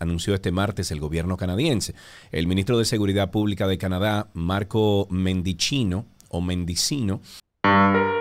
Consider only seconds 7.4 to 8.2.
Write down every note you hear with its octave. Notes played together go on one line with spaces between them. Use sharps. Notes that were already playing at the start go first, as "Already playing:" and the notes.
G2
A#4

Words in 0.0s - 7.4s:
anunció este martes el gobierno canadiense. El ministro de Seguridad Pública de Canadá, Marco Mendicino, o Mendicino,